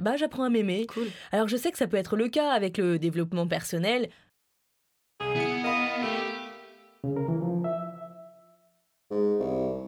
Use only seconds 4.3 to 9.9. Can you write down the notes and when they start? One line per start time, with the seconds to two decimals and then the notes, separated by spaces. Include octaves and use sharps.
5.20 C2 G#4
5.36 B3 E4 C#7
5.64 A#4 D#5 F5 B5
6.02 A3 G4 G5
7.04 C#3
7.17 A#4
7.28 E3
7.42 F3
7.64 E5
9.11 G#2
9.39 C2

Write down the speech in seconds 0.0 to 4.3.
Bah, j'apprends à m'aimer. Cool. Alors, je sais que ça peut être le cas avec le développement personnel.